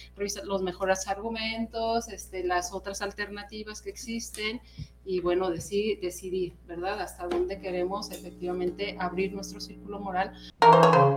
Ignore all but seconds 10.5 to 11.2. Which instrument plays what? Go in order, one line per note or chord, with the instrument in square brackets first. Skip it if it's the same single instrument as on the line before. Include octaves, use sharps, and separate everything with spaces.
[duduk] E3 [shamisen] A#4
[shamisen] C5
C#5
[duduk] C#3 [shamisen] C5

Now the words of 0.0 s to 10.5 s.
revisar los mejores argumentos, este, las otras alternativas que existen y bueno, decidir, decidir, ¿verdad? Hasta dónde queremos efectivamente abrir nuestro círculo moral